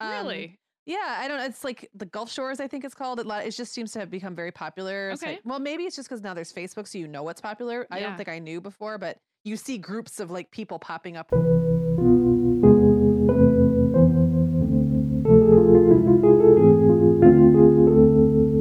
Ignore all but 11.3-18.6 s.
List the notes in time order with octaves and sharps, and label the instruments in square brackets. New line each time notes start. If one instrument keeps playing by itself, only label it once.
[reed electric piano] C2 C3 E3 B4
C2 B2 B3 F4
E2 C3 G#3 B3 G#4
E2 C3 E3 A3 C4 B4
F2 E3 B3 C5
D2 D3 A3 C4
D2 C3 F3 A3 A4
G#4
G#4
F4
F4
C2 C3 G#3 E4
F4
G#4
A4
G#2 E3 A3 C4 G#4
F4
D2 D3 A3 C4 F4
G#4
D2 D3 A3 C4 A4